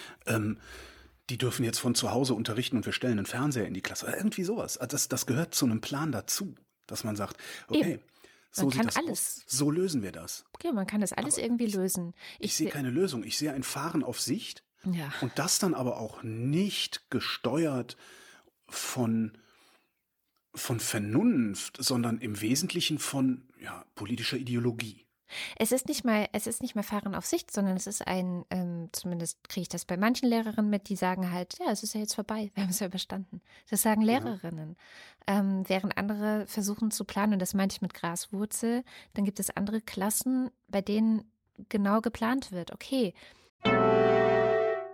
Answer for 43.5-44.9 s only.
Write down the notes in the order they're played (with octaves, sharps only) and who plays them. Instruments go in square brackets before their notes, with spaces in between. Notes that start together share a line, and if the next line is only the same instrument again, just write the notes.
[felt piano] B1 G#3 C4 [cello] F#4 G4 [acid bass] A4 [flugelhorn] E5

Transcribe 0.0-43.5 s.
Ähm, die dürfen jetzt von zu Hause unterrichten und wir stellen einen Fernseher in die Klasse. Irgendwie sowas. Also das, das gehört zu einem Plan dazu, dass man sagt, okay, Eben. So man kann alles. Aus. So lösen wir das. Okay, man kann das alles aber irgendwie lösen. Ich, ich sehe keine Lösung. Ich sehe ein Fahren auf Sicht. Ja. Und das dann aber auch nicht gesteuert von von Vernunft, sondern im Wesentlichen von ja, politischer Ideologie. Es ist nicht mal, es ist nicht mal Fahren auf Sicht, sondern es ist ein, ähm, zumindest kriege ich das bei manchen Lehrerinnen mit, die sagen halt, ja, es ist ja jetzt vorbei, wir haben es ja überstanden. Das sagen Lehrerinnen. Ja. Ähm, während andere versuchen zu planen, und das meinte ich mit Graswurzel, dann gibt es andere Klassen, bei denen genau geplant wird, okay,